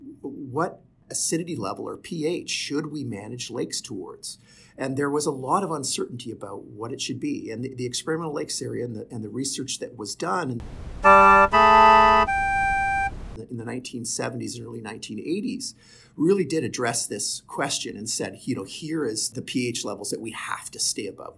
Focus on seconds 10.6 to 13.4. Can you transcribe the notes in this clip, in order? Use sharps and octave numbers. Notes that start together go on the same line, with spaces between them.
G3 D5 A5
A3 G#4 A5 B5
G5